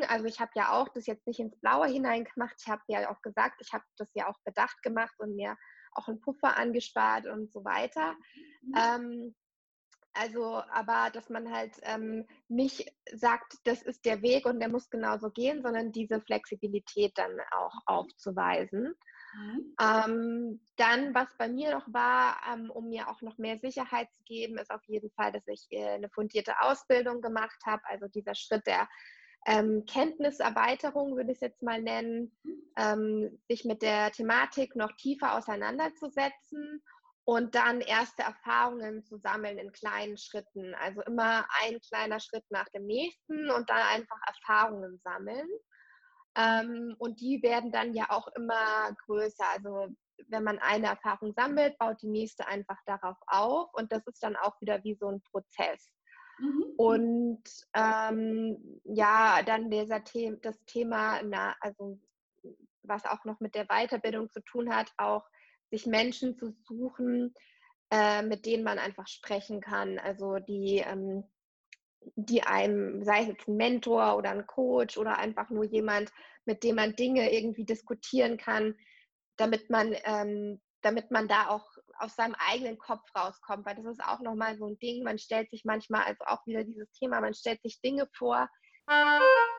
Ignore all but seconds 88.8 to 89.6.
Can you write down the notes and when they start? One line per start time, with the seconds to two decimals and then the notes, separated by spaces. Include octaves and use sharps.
88.89 D4
89.05 D4
89.20 C5
89.35 A#4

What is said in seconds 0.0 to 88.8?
Also ich habe ja auch das jetzt nicht ins Blaue hinein gemacht. Ich habe ja auch gesagt, ich habe das ja auch bedacht gemacht und mir auch einen Puffer angespart und so weiter. Mhm. Ähm, also, aber dass man halt ähm, nicht sagt, das ist der Weg und der muss genauso gehen, sondern diese Flexibilität dann auch aufzuweisen. Mhm. Ähm, dann, was bei mir noch war, ähm, um mir auch noch mehr Sicherheit zu geben, ist auf jeden Fall, dass ich äh, eine fundierte Ausbildung gemacht habe. Also dieser Schritt der ähm, Kenntniserweiterung, würde ich es jetzt mal nennen, ähm, sich mit der Thematik noch tiefer auseinanderzusetzen und dann erste Erfahrungen zu sammeln in kleinen Schritten. Also immer ein kleiner Schritt nach dem nächsten und dann einfach Erfahrungen sammeln. Ähm, und die werden dann ja auch immer größer. Also wenn man eine Erfahrung sammelt, baut die nächste einfach darauf auf und das ist dann auch wieder wie so ein Prozess. Mhm. Und ähm, ja, dann dieser The das Thema, na, also was auch noch mit der Weiterbildung zu tun hat, auch sich Menschen zu suchen, äh, mit denen man einfach sprechen kann. Also die, ähm, die einem, sei es jetzt ein Mentor oder ein Coach oder einfach nur jemand, mit dem man Dinge irgendwie diskutieren kann, damit man, ähm, damit man da auch aus seinem eigenen Kopf rauskommt. Weil das ist auch nochmal so ein Ding, man stellt sich manchmal, also auch wieder dieses Thema, man stellt sich Dinge vor,